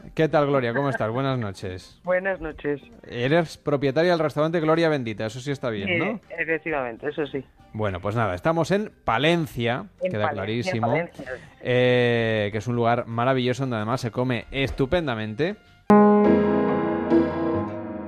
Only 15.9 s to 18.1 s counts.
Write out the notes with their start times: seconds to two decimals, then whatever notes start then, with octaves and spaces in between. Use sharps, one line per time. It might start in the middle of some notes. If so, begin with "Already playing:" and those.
Already playing: G1 G#3
16.24 F2 E3 A#3 E4
16.68 G1
17.10 F2 E3 A#3 E4
17.54 G#2